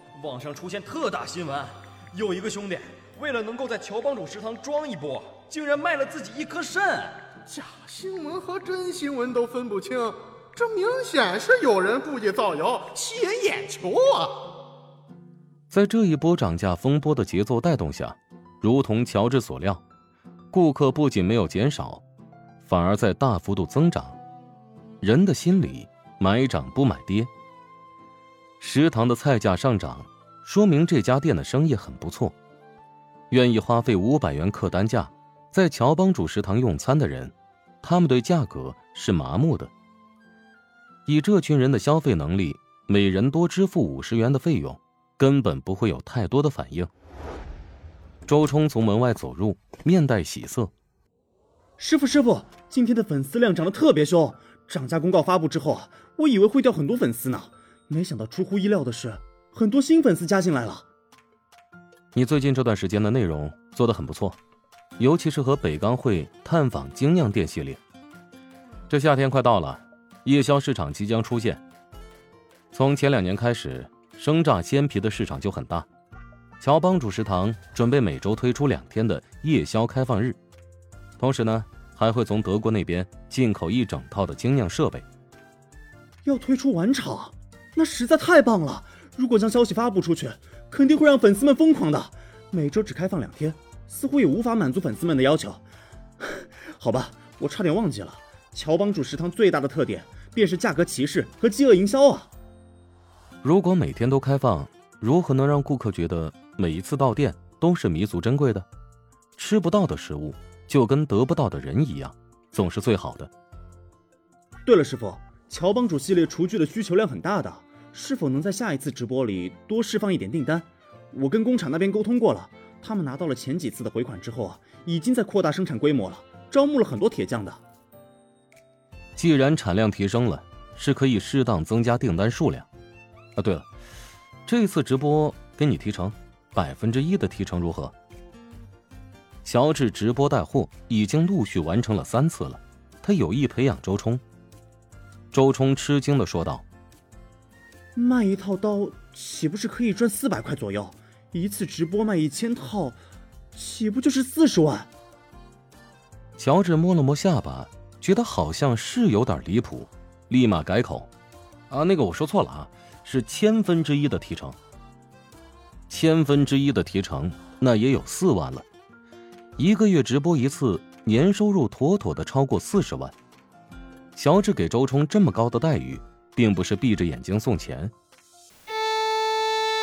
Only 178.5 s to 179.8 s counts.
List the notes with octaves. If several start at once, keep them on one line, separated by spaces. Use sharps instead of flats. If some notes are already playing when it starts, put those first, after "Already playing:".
A4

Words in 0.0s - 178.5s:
网上出现特大新闻，有一个兄弟。为了能够在乔帮主食堂装一波，竟然卖了自己一颗肾。假新闻和真新闻都分不清，这明显是有人故意造谣，吸引眼球啊！在这一波涨价风波的节奏带动下，如同乔治所料，顾客不仅没有减少，反而在大幅度增长。人的心理，买涨不买跌。食堂的菜价上涨，说明这家店的生意很不错。愿意花费五百元客单价在乔帮主食堂用餐的人，他们对价格是麻木的。以这群人的消费能力，每人多支付五十元的费用，根本不会有太多的反应。周冲从门外走入，面带喜色：“师傅，师傅，今天的粉丝量涨得特别凶。涨价公告发布之后，我以为会掉很多粉丝呢，没想到出乎意料的是，很多新粉丝加进来了。”你最近这段时间的内容做得很不错，尤其是和北钢会探访精酿店系列。这夏天快到了，夜宵市场即将出现。从前两年开始，生榨鲜啤的市场就很大。乔帮主食堂准备每周推出两天的夜宵开放日，同时呢，还会从德国那边进口一整套的精酿设备。要推出晚场，那实在太棒了！如果将消息发布出去。肯定会让粉丝们疯狂的。每周只开放两天，似乎也无法满足粉丝们的要求。好吧，我差点忘记了，乔帮主食堂最大的特点便是价格歧视和饥饿营销啊。如果每天都开放，如何能让顾客觉得每一次到店都是弥足珍贵的？吃不到的食物就跟得不到的人一样，总是最好的。对了，师傅，乔帮主系列厨具的需求量很大的。是否能在下一次直播里多释放一点订单？我跟工厂那边沟通过了，他们拿到了前几次的回款之后啊，已经在扩大生产规模了，招募了很多铁匠的。既然产量提升了，是可以适当增加订单数量。啊，对了，这次直播给你提成，百分之一的提成如何？乔治直播带货已经陆续完成了三次了，他有意培养周冲。周冲吃惊的说道：“卖一套刀岂不是可以赚四百块左右？一次直播卖一千套，岂不就是四十万？”乔治摸了摸下巴，觉得好像是有点离谱，立马改口：“啊，那个我说错了啊，是千分之一的提成。千分之一的提成，那也有四万了。”一个月直播一次，年收入妥妥的超过四十万。乔治给周冲这么高的待遇，并不是闭着眼睛送钱。